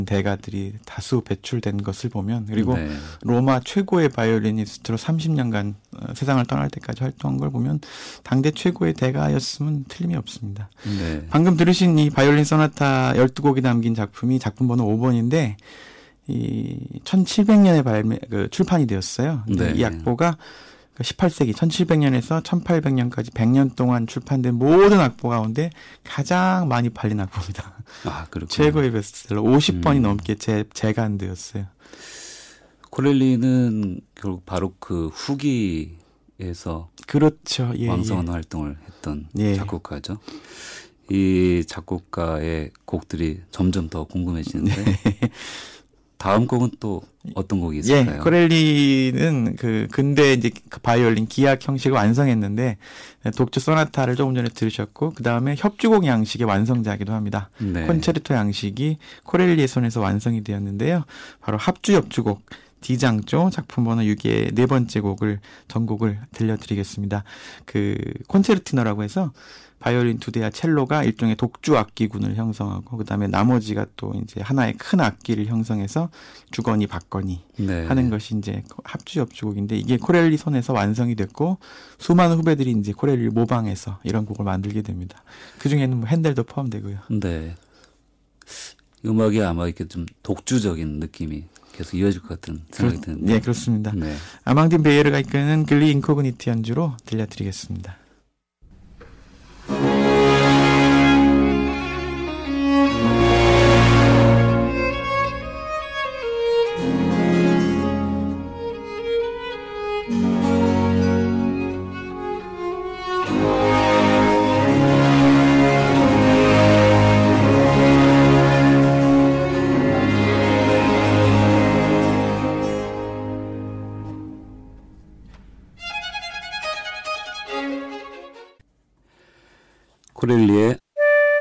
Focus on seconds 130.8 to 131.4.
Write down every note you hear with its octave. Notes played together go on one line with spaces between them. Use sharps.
D5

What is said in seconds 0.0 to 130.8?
대가들이 다수 배출된 것을 보면 그리고 네. 로마 최고의 바이올리니스트로 30년간 어, 세상을 떠날 때까지 활동한 걸 보면 당대 최고의 대가였음은 틀림이 없습니다. 네. 방금 들으신 이 바이올린 소나타 12곡이 담긴 작품이 작품 번호 5번인데 이 1700년에 발매 그 출판이 되었어요. 네. 이 악보가 18세기 1700년에서 1800년까지 100년 동안 출판된 모든 악보 가운데 가장 많이 팔린 악보입니다. 아, 그렇군요. 최고의 베스트셀러 50번이 음. 넘게 재, 재간되었어요. 콜렐리는 결국 바로 그 후기에서 그렇죠. 예, 왕성한 예. 활동을 했던 예. 작곡가죠. 이 작곡가의 곡들이 점점 더 궁금해지는데 네. 다음 곡은 또 어떤 곡이 있을까요? 예, 코렐리는 그 근대 이제 그 바이올린 기악 형식을 완성했는데 독주 소나타를 조금 전에 들으셨고 그 다음에 협주곡 양식의 완성자기도 합니다. 네. 콘체르토 양식이 코렐리의 손에서 완성이 되었는데요. 바로 합주 협주곡 D장조 작품 번호 6의 네 번째 곡을 전곡을 들려드리겠습니다. 그 콘체르티노라고 해서 바이올린 두 대와 첼로가 일종의 독주 악기군을 형성하고 그다음에 나머지가 또 이제 하나의 큰 악기를 형성해서 주거니 받거니 네. 하는 것이 이제 합주 협주곡인데 이게 코렐리 손에서 완성이 됐고 수많은 후배들이 이제 코렐리를 모방해서 이런 곡을 만들게 됩니다. 그 중에는 뭐 헨델도 포함되고요. 네. 음악이 아마 이렇게 좀 독주적인 느낌이 계속 이어질 것 같은 생각이 드는데. 네, 그렇습니다. 네. 아망딘 베이에르가 이끄는 글리 인코그니티 연주로 들려드리겠습니다. 코렐리의